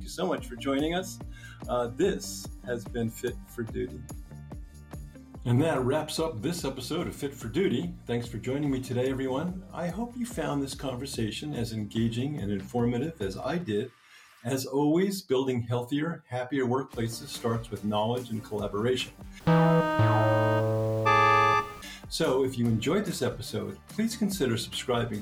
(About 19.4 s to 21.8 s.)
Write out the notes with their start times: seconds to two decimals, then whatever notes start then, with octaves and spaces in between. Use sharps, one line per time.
19.47 E3 D#4
19.99 A2
21.06 G#4 A5 D6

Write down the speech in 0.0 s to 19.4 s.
you so much for joining us. Uh, this has been Fit for Duty. And that wraps up this episode of Fit for Duty. Thanks for joining me today, everyone. I hope you found this conversation as engaging and informative as I did. As always, building healthier, happier workplaces starts with knowledge and collaboration.